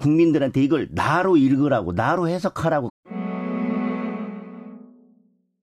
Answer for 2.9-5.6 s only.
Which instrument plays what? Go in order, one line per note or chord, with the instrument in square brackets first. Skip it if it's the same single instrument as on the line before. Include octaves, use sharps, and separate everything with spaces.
[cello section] F#3 G#3 A3 B3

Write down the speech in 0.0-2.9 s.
국민들한테 이걸 나로 읽으라고 나로 해석하라고